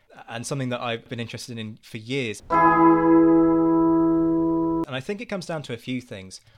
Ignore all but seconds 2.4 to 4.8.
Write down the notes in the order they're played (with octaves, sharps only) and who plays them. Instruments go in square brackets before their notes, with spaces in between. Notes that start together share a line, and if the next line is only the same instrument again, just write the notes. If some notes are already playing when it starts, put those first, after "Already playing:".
[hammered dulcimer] E3 E4 G#4